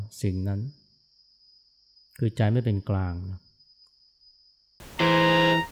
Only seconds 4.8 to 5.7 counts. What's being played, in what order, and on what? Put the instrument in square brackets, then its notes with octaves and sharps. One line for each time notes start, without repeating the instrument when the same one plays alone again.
[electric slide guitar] E3 [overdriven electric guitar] G#4 C5 [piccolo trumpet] A#5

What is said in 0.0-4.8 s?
สิ่งนั้นคือใจไม่เป็นกลางนะ